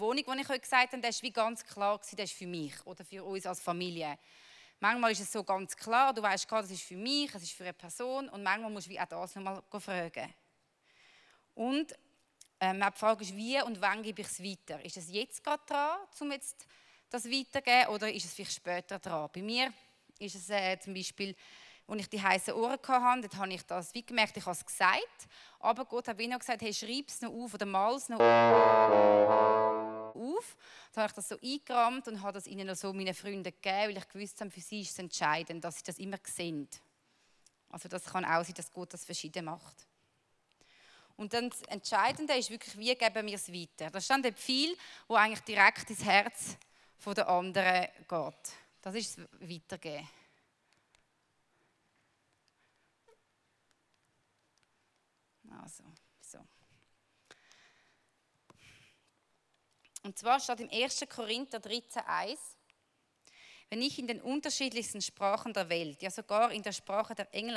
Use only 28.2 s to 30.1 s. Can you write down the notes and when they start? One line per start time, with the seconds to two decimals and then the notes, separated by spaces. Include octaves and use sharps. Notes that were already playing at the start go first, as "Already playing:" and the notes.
Already playing: A#2
28.51 A2
28.88 G#2
29.27 A2